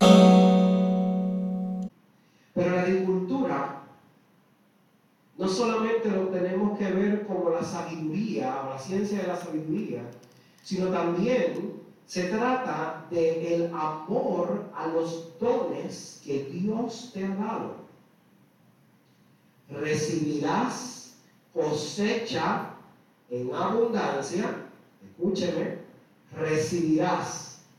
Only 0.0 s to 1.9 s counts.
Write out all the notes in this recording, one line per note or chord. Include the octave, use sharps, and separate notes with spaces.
F#3 G3 A3 B3 D#4 E4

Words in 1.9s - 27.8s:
Pero la agricultura no solamente lo tenemos que ver como la sabiduría o la ciencia de la sabiduría, sino también se trata del el amor a los dones que Dios te ha dado. Recibirás cosecha en abundancia, escúcheme, recibirás